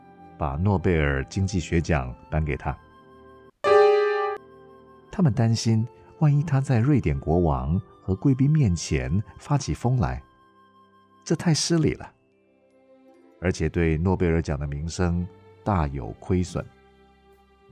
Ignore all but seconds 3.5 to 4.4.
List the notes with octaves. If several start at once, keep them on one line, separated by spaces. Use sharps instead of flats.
G4 G#4 D5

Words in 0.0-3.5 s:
把诺贝尔经济学奖颁给他。